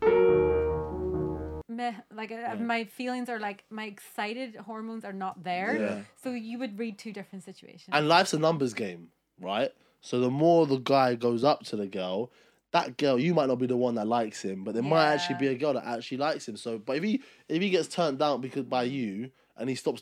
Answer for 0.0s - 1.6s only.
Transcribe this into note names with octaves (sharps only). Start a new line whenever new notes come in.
A4
F#3 A#4
D#2
D#3
D#2
F#3
D#2
D#3